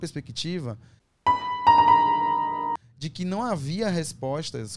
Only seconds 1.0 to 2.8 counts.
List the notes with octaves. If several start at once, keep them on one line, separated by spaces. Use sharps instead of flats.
B5
A#5
A#5
B5